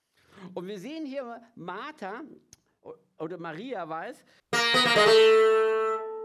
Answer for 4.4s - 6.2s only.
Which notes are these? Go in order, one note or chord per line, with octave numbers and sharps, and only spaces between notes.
A#3
B3
A#3
G#3
A3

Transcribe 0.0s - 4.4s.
Und wir sehen hier Martha oder Maria weiß,